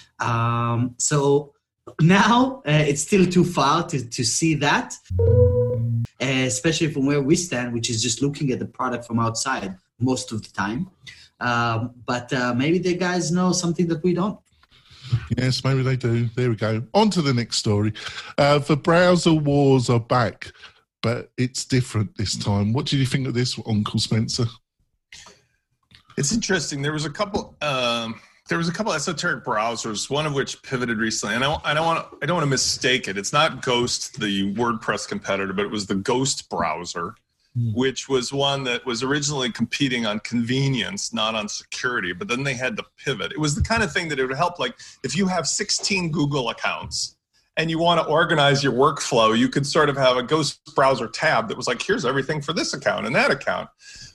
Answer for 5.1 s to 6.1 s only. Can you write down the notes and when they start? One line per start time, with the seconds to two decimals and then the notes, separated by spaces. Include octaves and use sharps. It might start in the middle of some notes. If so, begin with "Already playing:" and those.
Already playing: F#2
5.19 A#4
5.27 A#2 B4
5.50 A#2
5.74 A#2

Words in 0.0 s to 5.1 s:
Um, so now uh, it's still too far to, to see that,